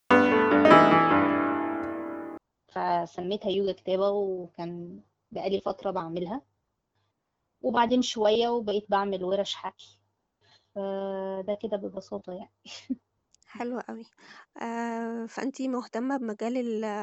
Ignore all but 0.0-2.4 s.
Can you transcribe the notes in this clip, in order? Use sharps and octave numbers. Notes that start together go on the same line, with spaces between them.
G2 B3
A3
G2
D#4
E3 E4
E3
G2